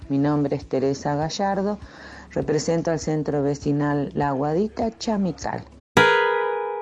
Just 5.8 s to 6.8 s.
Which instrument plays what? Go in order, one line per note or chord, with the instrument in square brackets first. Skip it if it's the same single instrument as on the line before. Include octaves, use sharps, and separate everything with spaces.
[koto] G#4 A#4 B4